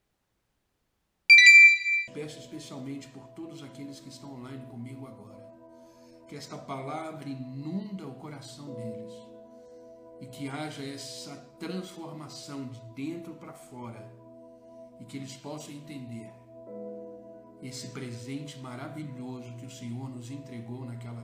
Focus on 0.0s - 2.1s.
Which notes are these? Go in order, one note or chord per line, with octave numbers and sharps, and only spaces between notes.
D7
B6
D7